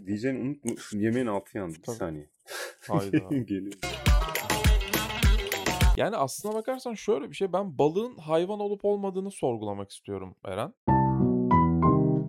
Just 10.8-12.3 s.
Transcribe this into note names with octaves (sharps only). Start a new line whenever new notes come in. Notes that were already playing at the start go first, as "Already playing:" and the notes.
C2 A5
B2 F#3
E2 B5
C3 D#3 G3 C6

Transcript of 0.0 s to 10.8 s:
Diyeceğini unutma. Yemeğin altı yandı. Bir Tabii. saniye. Hayda. Geliyor. Yani aslına bakarsan şöyle bir şey. Ben balığın hayvan olup olmadığını sorgulamak istiyorum Eren.